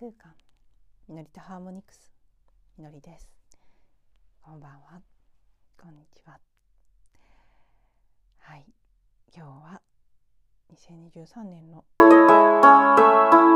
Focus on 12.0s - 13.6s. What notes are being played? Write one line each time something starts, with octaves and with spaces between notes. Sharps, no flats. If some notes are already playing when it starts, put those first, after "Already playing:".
Already playing: G#3 E4 A4 C#5
D#5
G#3 E5
C#4
A3 E5
E4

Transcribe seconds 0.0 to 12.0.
空間みのりとハーモニクスみのりです。こんばんは。こんにちは。はい。今日は 2023年の